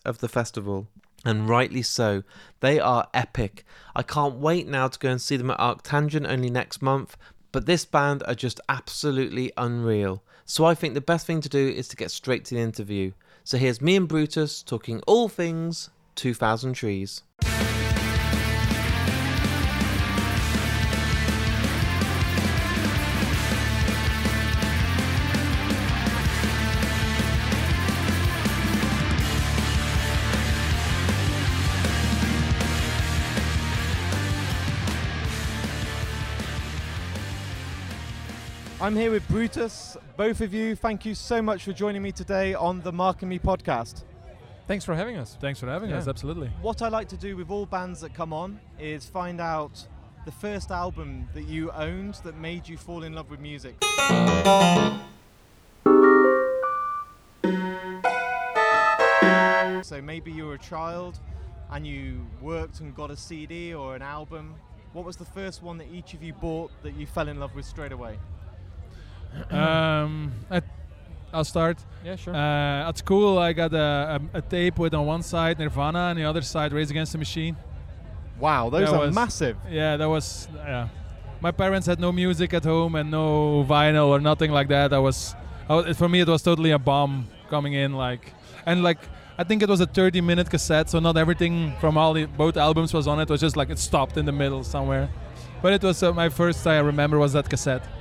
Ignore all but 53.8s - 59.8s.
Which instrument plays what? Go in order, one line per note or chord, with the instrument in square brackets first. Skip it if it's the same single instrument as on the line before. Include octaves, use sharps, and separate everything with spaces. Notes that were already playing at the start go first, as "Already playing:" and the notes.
[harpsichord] G#4
C#4
A#1
E2
G3
F3
C#2
[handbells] C4 D#4 G4 G#4 C#6 E6
C#6 D6 F6 A#6
C5
D6 F#6
[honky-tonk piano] F#3
B4 F5 F#5
[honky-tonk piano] A4 [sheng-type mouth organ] D#5 E5 A5
[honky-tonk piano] D#6 E6
[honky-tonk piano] A#4 C5 [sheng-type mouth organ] C#5 E5 G5
[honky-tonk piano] F#3 A#5 G#6